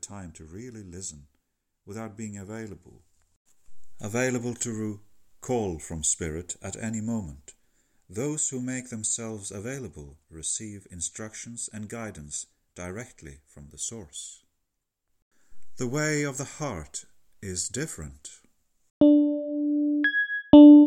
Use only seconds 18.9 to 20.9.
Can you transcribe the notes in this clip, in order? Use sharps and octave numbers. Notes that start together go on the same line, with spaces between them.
D4
G#6
D4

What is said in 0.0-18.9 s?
time to really listen, without being available. Available to call from Spirit at any moment. Those who make themselves available receive instructions and guidance directly from the Source. The way of the heart is different.